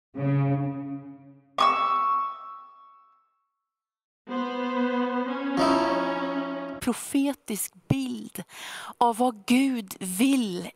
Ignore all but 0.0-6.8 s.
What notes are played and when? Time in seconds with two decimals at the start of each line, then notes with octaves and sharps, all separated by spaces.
0.16 C#3
1.58 C#6 D#6 E6
4.30 B3 C5
5.28 C#4
5.57 F3 D#4 E4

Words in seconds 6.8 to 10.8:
profetisk bild av vad Gud vill